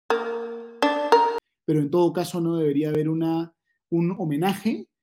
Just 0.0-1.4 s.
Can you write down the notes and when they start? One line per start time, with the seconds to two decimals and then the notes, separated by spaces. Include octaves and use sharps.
0.10 A#3
0.82 D4
1.12 A#4